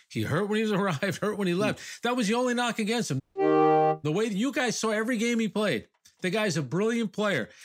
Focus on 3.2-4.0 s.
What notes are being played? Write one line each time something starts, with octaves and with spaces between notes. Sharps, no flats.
D#3 G4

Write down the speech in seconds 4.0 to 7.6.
The way you guys saw every game he played. The guy's a brilliant player.